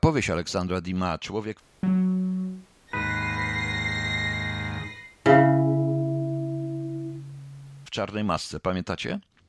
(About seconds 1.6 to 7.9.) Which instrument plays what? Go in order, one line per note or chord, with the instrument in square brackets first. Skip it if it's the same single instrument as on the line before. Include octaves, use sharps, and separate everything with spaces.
[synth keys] F#3
[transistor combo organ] D#2 G#2 [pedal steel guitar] B4 [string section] A#6 C7
[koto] C#3 [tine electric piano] E4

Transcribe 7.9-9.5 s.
w czarnej masce. Pamiętacie?